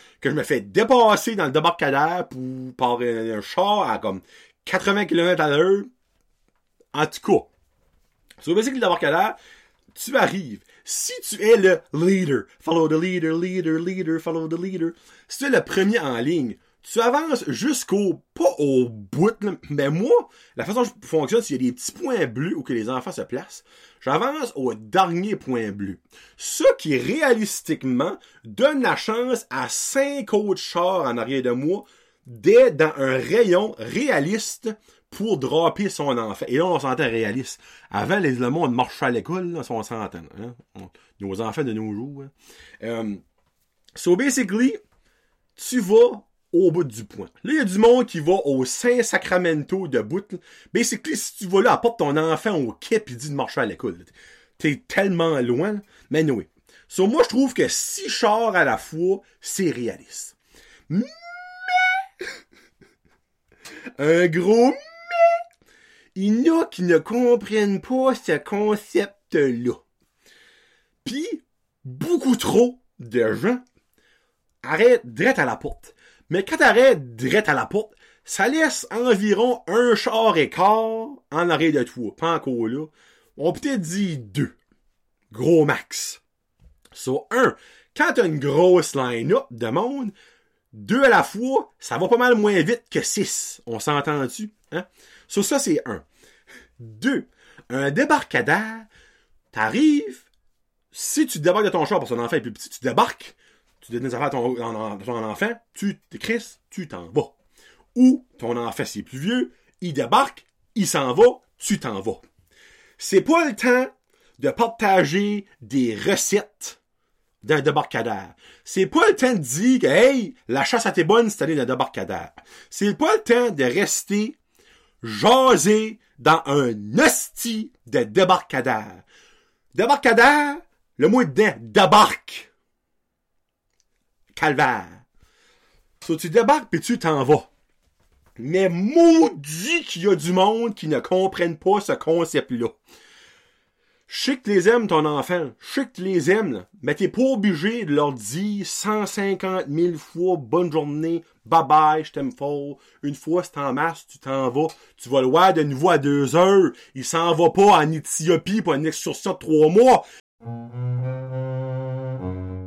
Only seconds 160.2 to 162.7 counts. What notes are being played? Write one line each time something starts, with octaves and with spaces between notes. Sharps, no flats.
A#2
B2
C3
C3
F#2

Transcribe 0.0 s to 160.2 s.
que je me fais dépasser dans le débarcadère pour, par un, un char à comme 80 km à l'heure? En tout cas. Sur le le débarcadère, tu arrives. Si tu es le leader, follow the leader, leader, leader, follow the leader, si tu es le premier en ligne, tu avances jusqu'au, pas au bout, mais moi, la façon dont je fonctionne, qu'il y a des petits points bleus où que les enfants se placent. J'avance au dernier point bleu. Ce qui, réalistiquement, donne la chance à cinq autres chars en arrière de moi d'être dans un rayon réaliste pour draper son enfant. Et là, on s'entend réaliste. Avant, les, le monde marchait à l'école, là, on s'entend. Hein? nos enfants de nos jours. Hein? Euh, so, basically, tu vas au bout du point. Là, il y a du monde qui va au Saint-Sacramento de bout. Basically, si tu vas là, apporte ton enfant au quai pis dis de marcher à l'école. T'es tellement loin. Mais oui. So, moi, je trouve que six chars à la fois, c'est réaliste. Mais... Un gros mais... Il y en a qui ne comprennent pas ce concept-là. Puis, beaucoup trop de gens arrête direct à la porte. Mais quand t'arrêtes direct à la porte, ça laisse environ un char et quart en arrêt de toi. Pas encore là. On peut être dit deux. Gros max. So, un, quand t'as une grosse line-up de monde, deux à la fois, ça va pas mal moins vite que six. On s'entend-tu? Hein? So, ça, c'est un. Deux, un débarcadère, t'arrives, si tu débarques de ton char parce que ton enfant est plus petit, tu débarques, tu donnes des affaires à ton, enfant, tu t'écris, tu t'en vas. Ou ton enfant, c'est plus vieux, il débarque, il s'en va, tu t'en vas. C'est pas le temps de partager des recettes d'un débarcadère. C'est pas le temps de dire que, hey, la chasse a été bonne cette année d'un débarcadère. C'est pas le temps de rester jasé dans un hostie de débarcadère. Débarcadère, le mot dedans, débarque. Calvaire. So, tu débarques puis tu t'en vas. Mais maudit qu'il y a du monde qui ne comprenne pas ce concept-là. Je sais que tu les aimes, ton enfant. Je sais que tu les aimes, là. Mais t'es pas obligé de leur dire 150 000 fois bonne journée, bye bye, je t'aime fort. Une fois, c'est en masse, tu t'en vas. Tu vas le voir de nouveau à deux heures. Il s'en va pas en Éthiopie pour une excursion de trois mois.